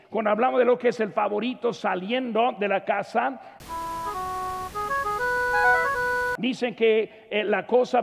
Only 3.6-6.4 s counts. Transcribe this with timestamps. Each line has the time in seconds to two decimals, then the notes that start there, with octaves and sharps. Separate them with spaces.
3.69 E4
4.06 G#4
4.13 F#4
4.74 G#4
4.89 C#5
5.04 G#4
5.19 B4
5.53 G#5
5.64 F#5
5.74 E5
5.84 C#5
5.94 B4